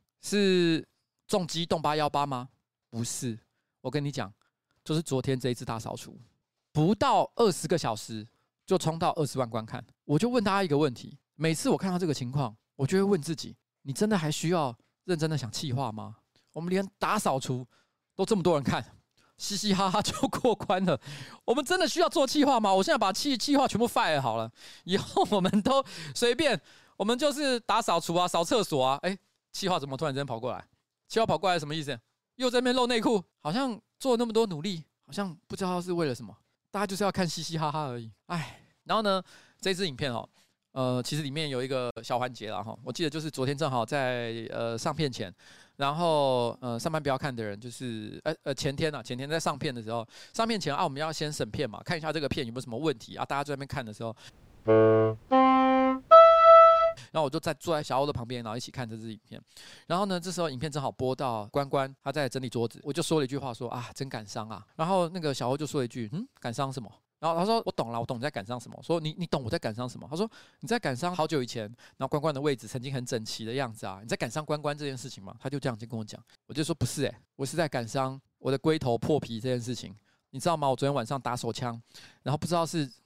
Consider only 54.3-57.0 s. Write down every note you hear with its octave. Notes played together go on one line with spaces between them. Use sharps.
A2
C4
E5